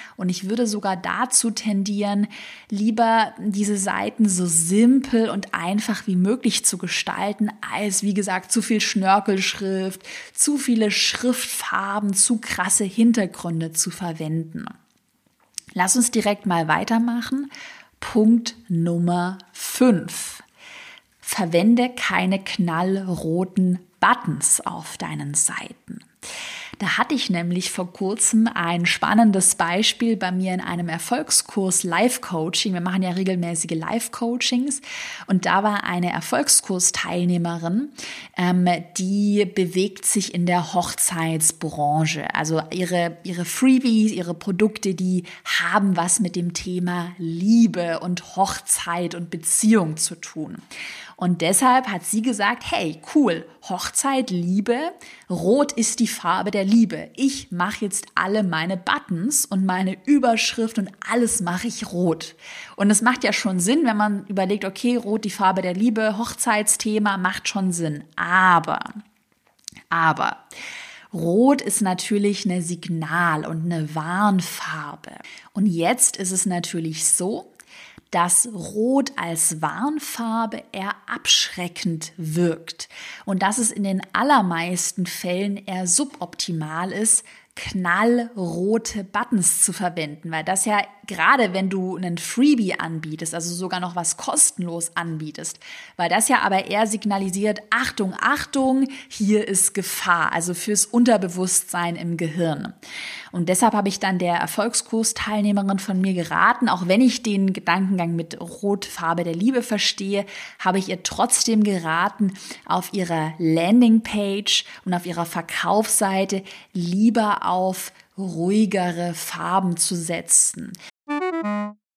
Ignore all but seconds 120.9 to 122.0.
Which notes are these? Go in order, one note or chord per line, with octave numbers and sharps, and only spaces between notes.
D4
F#4
E4
G#3